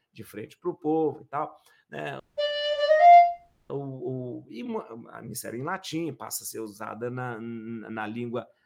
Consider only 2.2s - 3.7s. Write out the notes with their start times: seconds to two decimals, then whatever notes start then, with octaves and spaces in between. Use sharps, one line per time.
2.37 D5
2.77 D5
2.88 D#5
2.99 F5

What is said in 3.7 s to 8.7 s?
O, o, e a missa era em latim, passa a ser usada na, na língua